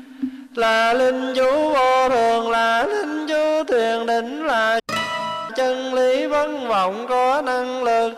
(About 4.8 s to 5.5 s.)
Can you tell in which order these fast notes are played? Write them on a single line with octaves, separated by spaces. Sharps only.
D#5 E5 B5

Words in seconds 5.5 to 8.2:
chân lý vấn vọng có năng lực